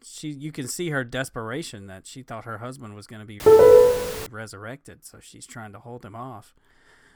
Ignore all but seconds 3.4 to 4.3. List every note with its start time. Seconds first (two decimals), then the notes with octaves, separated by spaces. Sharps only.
3.46 A4
3.59 B4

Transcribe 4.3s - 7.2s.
resurrected, so she's trying to hold him off.